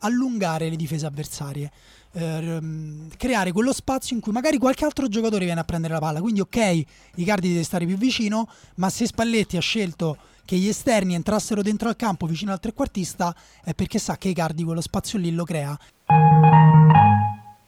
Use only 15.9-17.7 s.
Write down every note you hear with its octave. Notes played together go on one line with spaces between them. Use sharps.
D#3 G#5
D#3
G#5
D#3 A#5
D#3
A#5
G#2 G#5